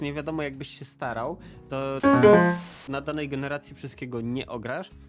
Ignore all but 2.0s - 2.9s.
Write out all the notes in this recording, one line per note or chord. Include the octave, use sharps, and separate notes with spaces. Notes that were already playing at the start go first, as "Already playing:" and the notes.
C#4
B2
G#3
F3